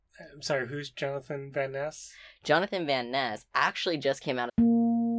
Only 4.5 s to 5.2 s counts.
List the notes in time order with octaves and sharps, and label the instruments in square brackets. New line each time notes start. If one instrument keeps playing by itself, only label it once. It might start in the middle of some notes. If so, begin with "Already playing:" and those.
[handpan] A#3